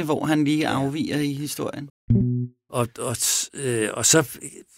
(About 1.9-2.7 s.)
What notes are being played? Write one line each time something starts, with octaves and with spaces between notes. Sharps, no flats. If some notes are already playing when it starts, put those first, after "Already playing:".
A#2
G3
B2